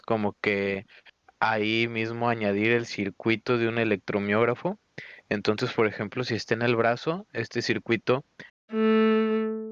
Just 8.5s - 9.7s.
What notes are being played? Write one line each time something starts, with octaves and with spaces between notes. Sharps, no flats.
A3